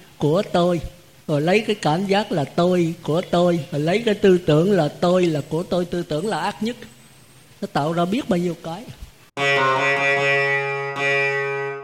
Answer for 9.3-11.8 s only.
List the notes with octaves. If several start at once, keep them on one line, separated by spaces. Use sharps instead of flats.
C#3
C3
C#3
C#3
C#3
C#3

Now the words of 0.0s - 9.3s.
của tôi. Rồi lấy cái cảm giác là tôi của tôi. Rồi lấy cái tư tưởng là tôi là của tôi. Tư tưởng là ác nhất. Nó tạo ra biết bao nhiêu cái.